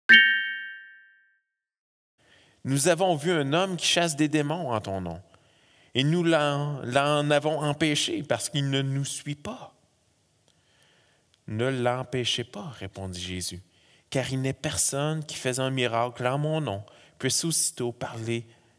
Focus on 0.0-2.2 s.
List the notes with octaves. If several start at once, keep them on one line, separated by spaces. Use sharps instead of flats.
G6 A6 A#6 C#7 F7 G7